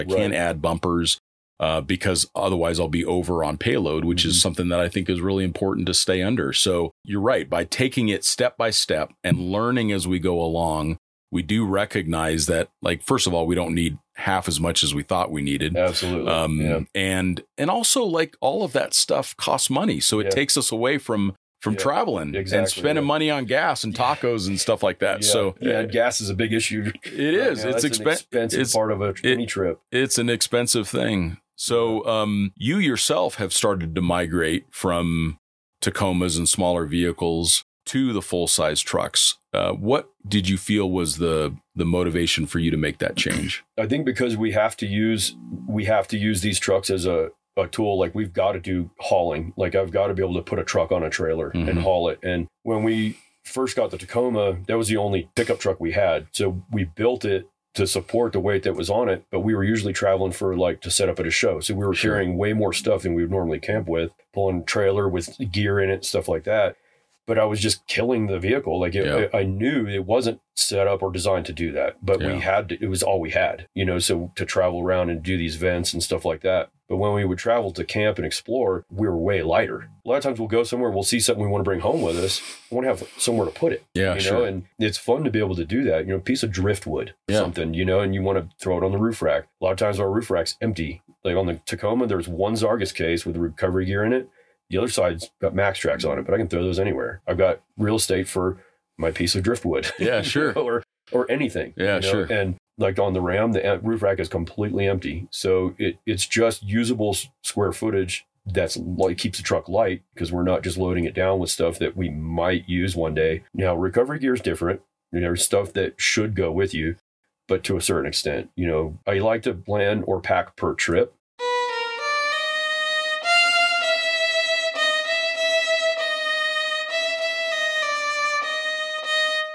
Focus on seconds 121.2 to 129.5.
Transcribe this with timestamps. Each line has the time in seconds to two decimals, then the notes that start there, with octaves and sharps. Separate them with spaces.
121.40 B4
121.71 A#4
122.01 D5
122.32 D#5
123.24 F5
123.84 E5
124.76 D#5
125.07 E5
125.37 E5
125.99 D#5
126.90 E5
127.21 E5
127.52 D#5
127.82 D5
128.44 D#5
129.05 D#5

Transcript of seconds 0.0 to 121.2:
I can't add bumpers uh, because otherwise I'll be over on payload, which is Mhm. something that I think is really important to stay under. So you're right. By taking it step by step and learning as we go along, we do recognize that, like, first of all, we don't need half as much as we thought we needed. Absolutely. Um, yeah. and and also like all of that stuff costs money, so it Yeah. takes us away from from Yeah, traveling and spending yeah. money on gas and tacos and stuff like that. Yeah. So yeah, gas is a big issue. it is. right now. it's an expensive. it's- part of a, any trip. It's an expensive thing. So um, you yourself have started to migrate from Tacomas and smaller vehicles to the full size trucks. Uh, what did you feel was the the motivation for you to make that change? I think because we have to use we have to use these trucks as a, a tool. Like we've got to do hauling. Like I've got to be able to put a truck on a trailer Mhm. and haul it. And when we first got the Tacoma, that was the only pickup truck we had. So we built it to support the weight that was on it. But we were usually traveling for like to set up at a show. So we were Sure. carrying way more stuff than we would normally camp with, pulling trailer with gear in it, stuff like that. But I was just killing the vehicle. Like it, Yeah. I, I knew it wasn't set up or designed to do that, but Yeah. we had to, it was all we had, you know, so to travel around and do these events and stuff like that. But when we would travel to camp and explore, we were way lighter. A lot of times we'll go somewhere, we'll see something we want to bring home with us. We want to have somewhere to put it, Yeah, you sure. and it's fun to be able to do that. You know, a piece of driftwood, Yeah. something, you know, and you want to throw it on the roof rack. A lot of times our roof rack's empty. Like on the Tacoma, there's one Zarges case with recovery gear in it. The other side's got MAXTRAX on it, but I can throw those anywhere. I've got real estate for my piece of driftwood. Yeah, sure. or or anything. Yeah, you know? sure. And like on the Ram, the roof rack is completely empty. So it, it's just usable square footage that's like keeps the truck light because we're not just loading it down with stuff that we might use one day. Now, recovery gear is different. There's stuff that should go with you, but to a certain extent, you know, I like to plan or pack per trip